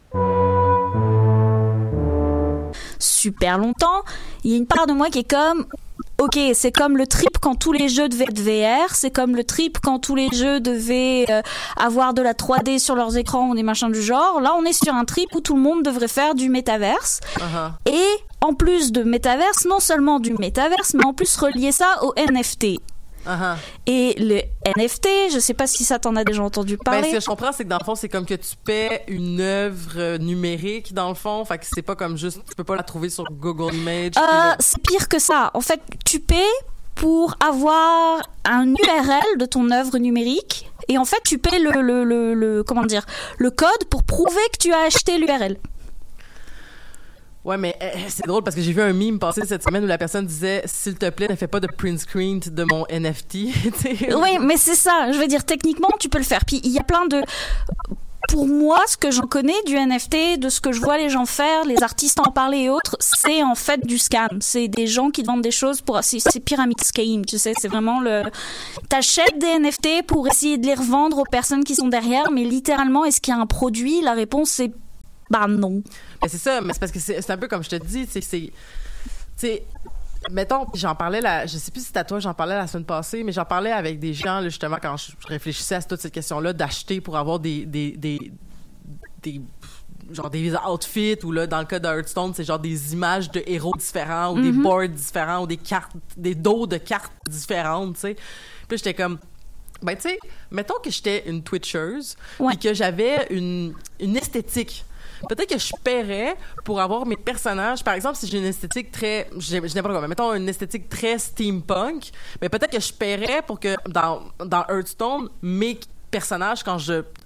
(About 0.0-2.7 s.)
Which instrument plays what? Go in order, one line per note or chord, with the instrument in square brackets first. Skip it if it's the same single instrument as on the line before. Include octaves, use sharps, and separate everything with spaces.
[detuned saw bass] F#2 [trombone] B4
[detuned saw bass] A2 [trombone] A3
[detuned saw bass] D#2 [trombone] D3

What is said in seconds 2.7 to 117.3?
super longtemps, il y a une part de moi qui est comme, Ok, c'est comme le trip quand tous les jeux devaient être VR, c'est comme le trip quand tous les jeux devaient euh, avoir de la 3D sur leurs écrans ou des machins du genre. Là, on est sur un trip où tout le monde devrait faire du métaverse. Uh-huh. Et en plus de métaverse, non seulement du métaverse, mais en plus relier ça au NFT. Uh-huh. Et le NFT, je sais pas si ça t'en a déjà entendu Ben, parler. ce que je comprends, c'est que dans le fond, c'est comme que tu paies une œuvre euh, numérique, dans le fond. Fait que c'est pas comme juste, tu peux pas la trouver sur Google Image. puis Euh, c'est pire que ça. En fait, tu paies pour avoir un URL de ton œuvre numérique et en fait tu paies le, le, le, le- comment dire le code pour prouver que tu as acheté l'URL. Ouais, mais euh, c'est drôle parce que j'ai vu un meme passer cette semaine où la personne disait S'il te plaît, ne fais pas de print screen de mon NFT. Oui, mais c'est ça. Je veux dire, techniquement, tu peux le faire. Puis il y a plein de. Pour moi, ce que j'en connais du NFT, de ce que je vois les gens faire, les artistes en parler et autres, c'est en fait du scam. C'est des gens qui vendent des choses pour. C'est pyramide scheme, tu sais. C'est vraiment le. T'achètes des NFT pour essayer de les revendre aux personnes qui sont derrière, mais littéralement, est-ce qu'il y a un produit? La réponse c'est. Bah non. Mais c'est ça, mais c'est parce que c'est c'est un peu comme je te dis, c'est. c'est- Tu mettons, j'en parlais, la, je sais plus si c'était à toi, j'en parlais la semaine passée, mais j'en parlais avec des gens, là, justement, quand je réfléchissais à toute cette question-là, d'acheter pour avoir des. des, des, des genre des outfits ou là dans le cas de Hearthstone c'est genre des images de héros différents ou des boards différents ou des cartes des dos de cartes différentes tu sais puis j'étais comme ben tu sais mettons que j'étais une twitcheuse Ouais. puis que j'avais une une esthétique peut-être que je paierais pour avoir mes personnages par exemple si j'ai une esthétique très j'ai n'importe quoi mettons une esthétique très steampunk mais peut-être que je paierais pour que dans dans Hearthstone mes personnages quand je